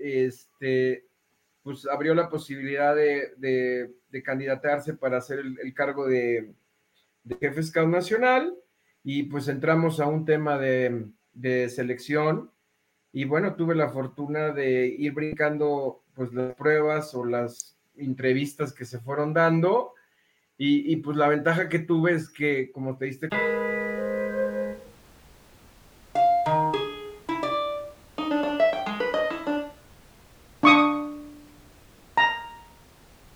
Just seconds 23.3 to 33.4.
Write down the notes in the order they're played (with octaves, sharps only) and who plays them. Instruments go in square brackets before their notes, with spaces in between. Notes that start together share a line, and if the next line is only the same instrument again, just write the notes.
[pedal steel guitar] G#3 B4 [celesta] A#4 B5 C7
[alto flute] C5
[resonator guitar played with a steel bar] F5
D#3
G#4
E4
D5
[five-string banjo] D#4
D4
D4
E5
G5
G#3
B4
D#5
E4
D4
[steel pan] D4 C#6 D#6
A#5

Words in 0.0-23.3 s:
este, pues abrió la posibilidad de, candidatarse para hacer el, cargo de, jefe Scout Nacional y pues entramos a un tema de, selección y bueno, tuve la fortuna de ir brincando pues las pruebas o las entrevistas que se fueron dando. Y, pues la ventaja que tuve es que, como te diste